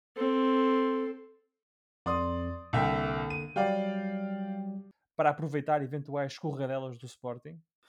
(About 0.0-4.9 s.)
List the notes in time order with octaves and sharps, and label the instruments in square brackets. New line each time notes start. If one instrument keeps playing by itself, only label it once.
[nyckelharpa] C4 A4
[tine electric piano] F2 [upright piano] D5 C6 D#6
[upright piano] C2 E5 G5 [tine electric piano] D3 A#3 A4
[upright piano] D#7
[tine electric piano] F#3 G3 [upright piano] D5 F5 G5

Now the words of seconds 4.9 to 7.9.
para aproveitar eventuais escorregadelas do Sporting?